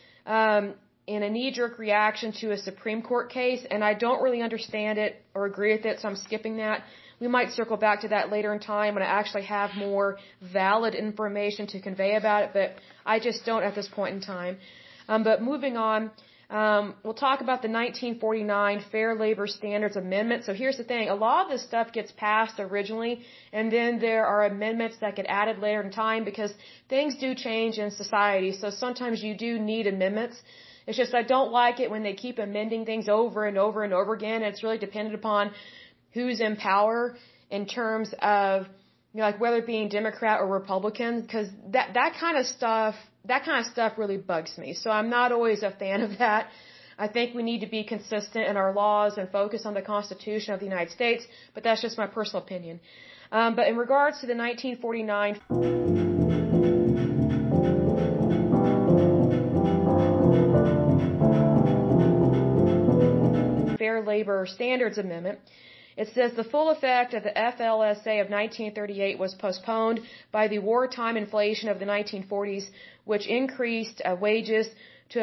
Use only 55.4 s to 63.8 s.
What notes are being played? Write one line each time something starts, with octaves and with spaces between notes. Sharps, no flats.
B1 B2 B3 F4
G2 F3 A3
E1 E2 B2 A3
A2 F3 B3 D4 F4
E1 D2 C3
E1 D2 C3
F2 D3 G3 C4 F4
E2 D3 A3 C4
B1 A2 F3
B1 B2 G3
G2 D3 F3 C4 E4
B1 B2 B3
F2 E3 G3
A1 G2 F3 C4
C2 C3 F3 B3
F2 D3 A3 D4
G1 F2 C3
D2 D3 A3 C4 E4
B1 B2 G3
E1 E2 C3 F3
C2 C3 E3 G3
G2 F3 A3 C4
E1 E2 B2 B3 D4
B1 B2 A3 D4
D3 A3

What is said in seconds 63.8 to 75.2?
Fair Labor Standards Amendment, It says the full effect of the FLSA of 1938 was postponed by the wartime inflation of the 1940s, which increased uh, wages to